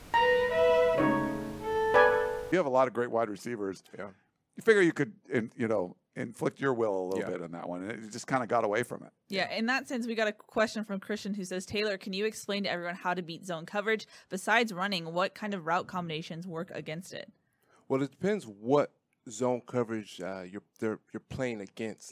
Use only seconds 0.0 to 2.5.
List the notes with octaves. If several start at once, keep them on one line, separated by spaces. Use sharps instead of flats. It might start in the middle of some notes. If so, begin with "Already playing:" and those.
A#4 B4 A#5
B4 E5
C#3 A3 D#4 C#5
A4
B4 D5 G#5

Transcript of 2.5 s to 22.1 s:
You have a lot of great wide receivers. Yeah. You figure you could, in, you know, inflict your will a little Yeah. bit on that one, and it just kind of got away from it. Yeah, in that sense, we got a question from Christian who says, Taylor, can you explain to everyone how to beat zone coverage? Besides running, what kind of route combinations work against it? Well, it depends what zone coverage uh, you're they're, you're playing against.